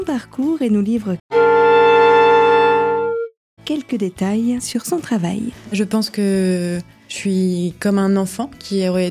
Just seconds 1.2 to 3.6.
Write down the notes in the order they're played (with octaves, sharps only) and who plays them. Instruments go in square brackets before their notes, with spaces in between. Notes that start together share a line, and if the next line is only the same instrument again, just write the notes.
[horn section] G2 C#3 A5 [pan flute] A#4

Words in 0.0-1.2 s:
parcours et nous livre